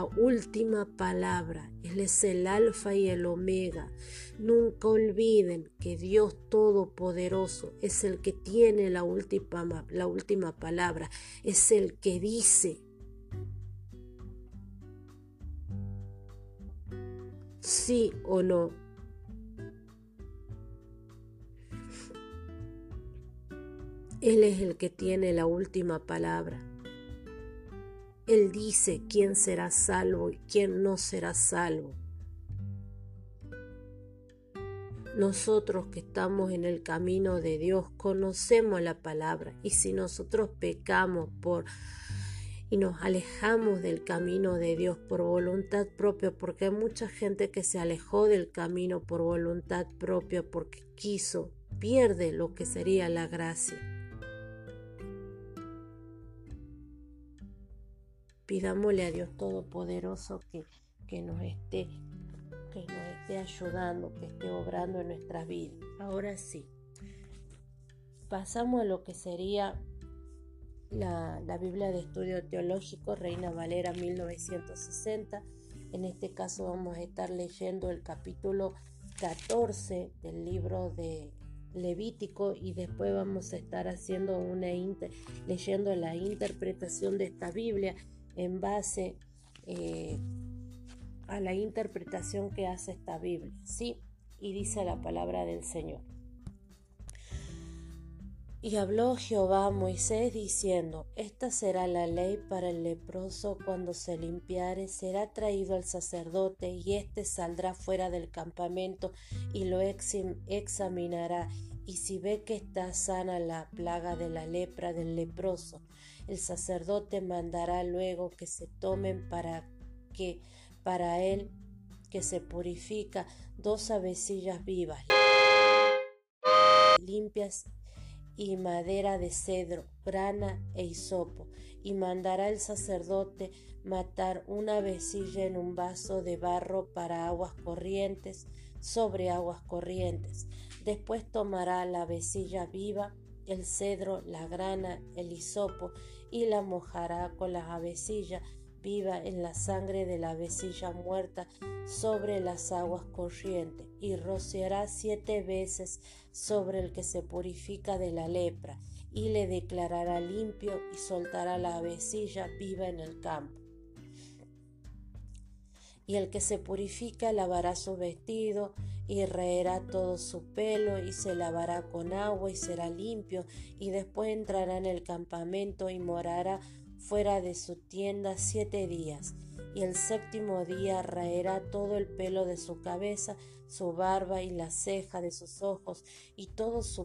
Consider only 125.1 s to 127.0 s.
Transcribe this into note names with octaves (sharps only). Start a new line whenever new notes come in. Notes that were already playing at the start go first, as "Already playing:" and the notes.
Already playing: G#4 C5
C5 D#5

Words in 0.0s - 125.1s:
última palabra. Él es el alfa y el omega. Nunca olviden que Dios Todopoderoso es el que tiene la última, la última palabra. Es el que dice. Sí o no. Él es el que tiene la última palabra. Él dice quién será salvo y quién no será salvo. Nosotros que estamos en el camino de Dios conocemos la palabra y si nosotros pecamos por y nos alejamos del camino de Dios por voluntad propia, porque hay mucha gente que se alejó del camino por voluntad propia porque quiso, pierde lo que sería la gracia. Pidámosle a Dios Todopoderoso que, que, nos esté, que nos esté ayudando, que esté obrando en nuestras vidas. Ahora sí, pasamos a lo que sería la, la, Biblia de Estudio Teológico Reina Valera 1960. En este caso vamos a estar leyendo el capítulo 14 del libro de Levítico y después vamos a estar haciendo una leyendo la interpretación de esta Biblia en base eh, a la interpretación que hace esta Biblia, ¿sí? Y dice la palabra del Señor. Y habló Jehová a Moisés diciendo, Esta será la ley para el leproso cuando se limpiare, será traído al sacerdote y éste saldrá fuera del campamento y lo examinará. Y si ve que está sana la plaga de la lepra del leproso, el sacerdote mandará luego que se tomen para que para él que se purifica dos avecillas vivas,